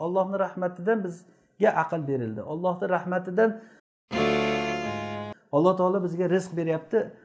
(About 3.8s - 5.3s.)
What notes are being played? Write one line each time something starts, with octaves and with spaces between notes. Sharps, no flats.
D2 D3 F#3 A3 F4
G#2 G#3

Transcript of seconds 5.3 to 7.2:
alloh taolo bizga rizq beryapti.